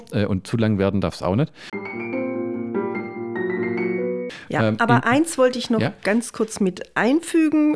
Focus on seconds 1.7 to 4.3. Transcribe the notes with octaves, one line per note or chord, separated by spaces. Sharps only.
G3 C7
C#7
A#2
D7
C4 C#7
A#2
A#2
G3
G3 C7
A#2
F#3 A#6
B6
A#2
C7
F#3 C#7
B3